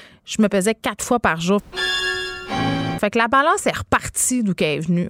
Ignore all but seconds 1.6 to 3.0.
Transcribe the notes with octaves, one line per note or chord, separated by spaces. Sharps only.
F#4 F6 G#6 A6
A1 E2 A#2 C#4 G5